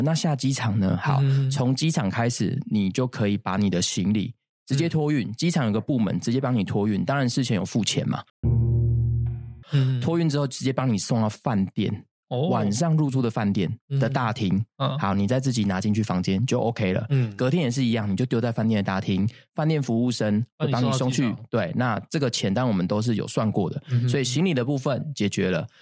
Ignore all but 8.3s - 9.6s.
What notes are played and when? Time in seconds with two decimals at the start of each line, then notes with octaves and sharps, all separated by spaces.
8.44 D2 A#2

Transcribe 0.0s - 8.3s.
那下机场呢？好，从机场开始，你就可以把你的行李直接托运。机场有个部门直接帮你托运，当然事前有付钱嘛。